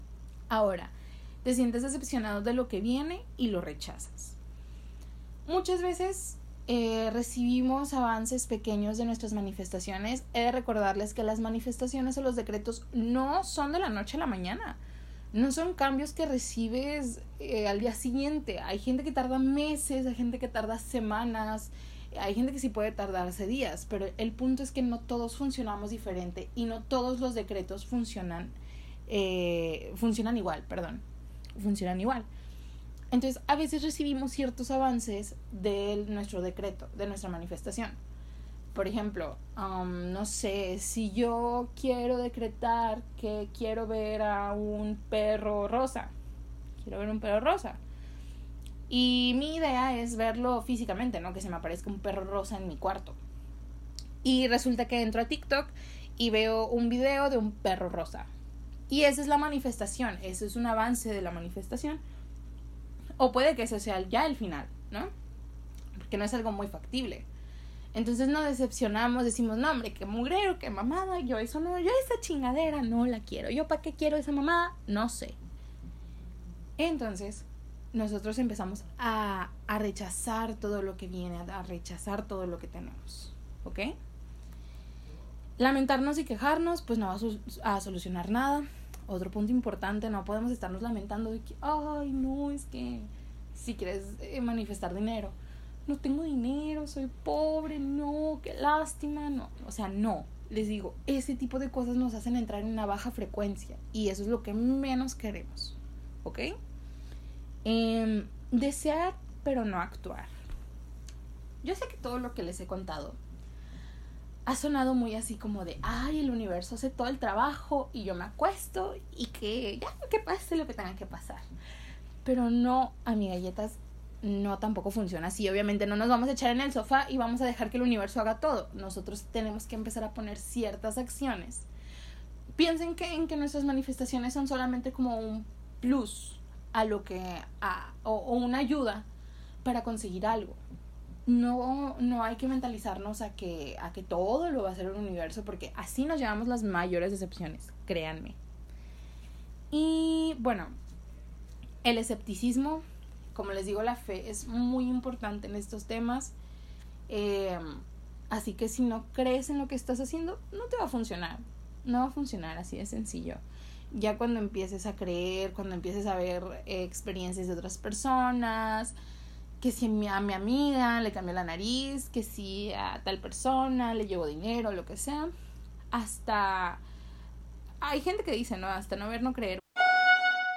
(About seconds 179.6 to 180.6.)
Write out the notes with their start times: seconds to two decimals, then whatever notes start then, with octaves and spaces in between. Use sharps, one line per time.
179.77 F#5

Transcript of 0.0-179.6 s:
Ahora, te sientes decepcionado de lo que viene y lo rechazas. Muchas veces eh, recibimos avances pequeños de nuestras manifestaciones, he de recordarles que las manifestaciones o los decretos no son de la noche a la mañana. No son cambios que recibes eh, al día siguiente. Hay gente que tarda meses, hay gente que tarda semanas, hay gente que sí puede tardarse días, pero el punto es que no todos funcionamos diferente y no todos los decretos funcionan, eh, funcionan igual, perdón, funcionan igual. Entonces, a veces recibimos ciertos avances de nuestro decreto, de nuestra manifestación. Por ejemplo, um, no sé, si yo quiero decretar que quiero ver a un perro rosa, quiero ver un perro rosa. Y mi idea es verlo físicamente, ¿no? Que se me aparezca un perro rosa en mi cuarto. Y resulta que entro a TikTok y veo un video de un perro rosa. Y esa es la manifestación, eso es un avance de la manifestación o puede que eso sea ya el final, ¿no? Porque no es algo muy factible. Entonces nos decepcionamos, decimos, no, hombre, qué mugrero, qué mamada, yo eso no, yo esa chingadera no la quiero. ¿Yo para qué quiero esa mamada? No sé. Entonces, nosotros empezamos a, a rechazar todo lo que viene, a, rechazar todo lo que tenemos. ¿Ok? Lamentarnos y quejarnos, pues no va a, a solucionar nada otro punto importante, no podemos estarnos lamentando de que, ay, no, es que si quieres eh, manifestar dinero, no tengo dinero, soy pobre, no, qué lástima, no, o sea, no, les digo, ese tipo de cosas nos hacen entrar en una baja frecuencia y eso es lo que menos queremos, ¿ok? Em, desear, pero no actuar. Yo sé que todo lo que les he contado ha sonado muy así como de, ay, el universo hace todo el trabajo y yo me acuesto y que ya que pase lo que tenga que pasar. Pero no, a galletas, no tampoco funciona así. Obviamente no nos vamos a echar en el sofá y vamos a dejar que el universo haga todo. Nosotros tenemos que empezar a poner ciertas acciones. Piensen que en que nuestras manifestaciones son solamente como un plus a lo que a, o una ayuda para conseguir algo no, no hay que mentalizarnos a que, a que todo lo va a hacer el universo, porque así nos llevamos las mayores decepciones, créanme. Y bueno, el escepticismo, como les digo, la fe es muy importante en estos temas. Em, así que si no crees en lo que estás haciendo, no te va a funcionar. No va a funcionar, así de sencillo. Ya cuando empieces a creer, cuando empieces a ver experiencias de otras personas, que si a mi amiga le cambió la nariz, que si a tal persona le llevo dinero, lo que sea, hasta hay gente que dice, no, hasta no ver, no creer.